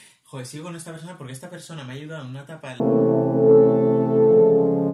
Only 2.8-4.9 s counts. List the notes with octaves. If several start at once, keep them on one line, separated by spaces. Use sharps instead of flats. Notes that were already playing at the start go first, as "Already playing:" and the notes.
Already playing: C3 E3 A3 A#3 C#4
A3 A4
C#3 F3 G#3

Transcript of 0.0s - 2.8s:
joder, sigo con esta persona porque esta persona me ha ayudado en una etapa en